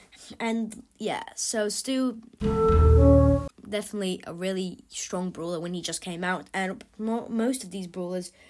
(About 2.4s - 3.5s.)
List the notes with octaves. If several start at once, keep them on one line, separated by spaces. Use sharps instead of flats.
E3 B3 A4
A#1 D#2
C#4